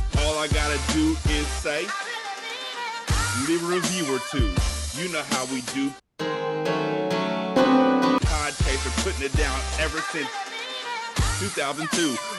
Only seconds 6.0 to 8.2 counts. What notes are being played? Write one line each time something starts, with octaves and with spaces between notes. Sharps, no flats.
D#3 G#3 C4
F#3 A3 C#4
F#3 A3 C#4
F#3 B3 C4 D4 F#4 B4
B3 D4 F#4 B4